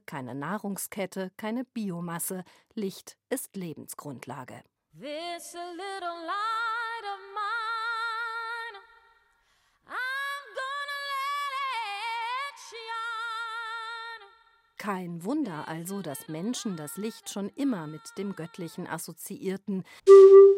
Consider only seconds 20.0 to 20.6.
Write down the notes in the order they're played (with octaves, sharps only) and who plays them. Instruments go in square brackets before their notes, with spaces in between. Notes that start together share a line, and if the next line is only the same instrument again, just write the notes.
[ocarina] G4